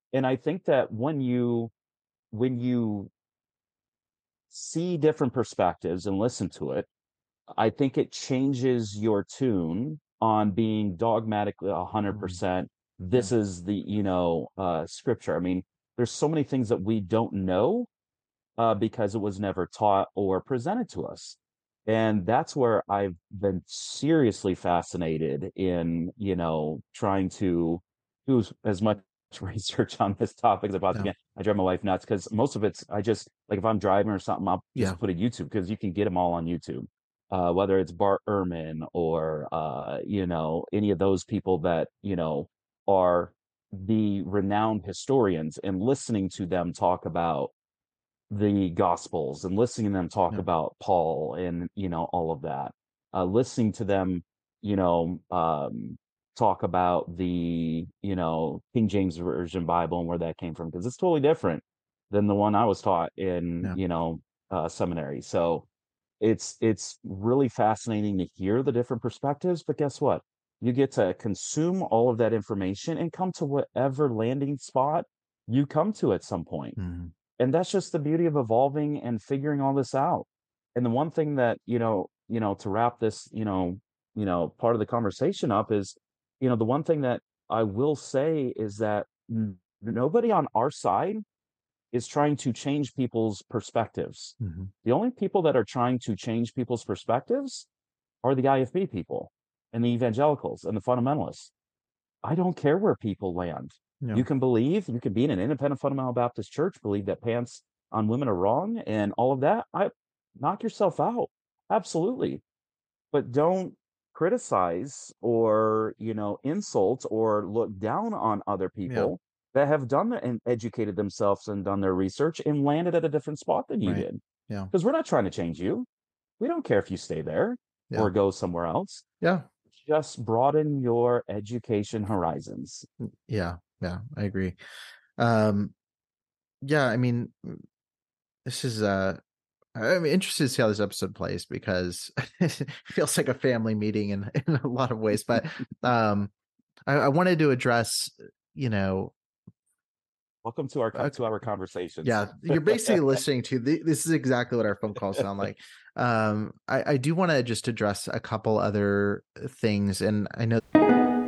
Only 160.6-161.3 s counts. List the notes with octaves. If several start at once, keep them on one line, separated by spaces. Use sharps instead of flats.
D#4
G#4
B3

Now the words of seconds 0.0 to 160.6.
And I think that when you when you see different perspectives and listen to it, I think it changes your tune on being dogmatically a hundred percent. This is the, you know, uh, scripture. I mean, there's so many things that we don't know, uh, because it was never taught or presented to us. And that's where I've been seriously fascinated in, you know, trying to do as much research on this topic as I possibly Yeah. can. I drive my wife nuts because most of it's, I just, like if I'm driving or something, I'll just Yeah. put it YouTube because you can get them all on YouTube. Uh, whether it's Bart Ehrman or, uh, you know, any of those people that, you know, are the renowned historians and listening to them talk about the gospels and listening to them talk Yeah. about Paul and, you know, all of that, uh, listening to them, you know, um, talk about the, you know, King James Version Bible and where that came from, because it's totally different than the one I was taught in, Yeah. you know, uh, seminary. So it's, it's really fascinating to hear the different perspectives, but guess what? You get to consume all of that information and come to whatever landing spot you come to at some point Mhm. And that's just the beauty of evolving and figuring all this out. And the one thing that you know you know to wrap this you know you know part of the conversation up is you know the one thing that i will say is that n- nobody on our side is trying to change people's perspectives. Mhm. the only people that are trying to change people's perspectives are the ifb people and the evangelicals and the fundamentalists. I don't care where people land Yeah. you can believe, you can be in an independent fundamental Baptist church, believe that pants on women are wrong and all of that. I knock yourself out. Absolutely. But don't criticize or, you know, insult or look down on other people that have done the, and educated themselves and done their research and landed at a different spot than you Right. did. Yeah. Because we're not trying to change you. We don't care if you stay there Yeah. or go somewhere else. Yeah. Just broaden your education horizons. Mm, yeah, yeah, I agree. Um, yeah, I mean, this is uh, I'm interested to see how this episode plays because it feels like a family meeting in in a lot of ways. But um, I, I wanted to address, you know, Welcome to our Okay. to our conversations. yeah, you're basically listening to the, this is exactly what our phone calls sound like. Um, I, I do want to just address a couple other things, and I know